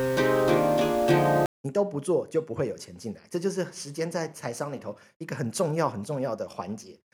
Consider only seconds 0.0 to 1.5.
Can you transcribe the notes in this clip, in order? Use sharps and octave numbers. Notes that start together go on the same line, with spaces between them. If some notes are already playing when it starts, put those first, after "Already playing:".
Already playing: C3
G#3 C4 D#4 G4
D#3 A#3 D4 F4
A#3 D4 G#4
D3 F3 G#3 D#4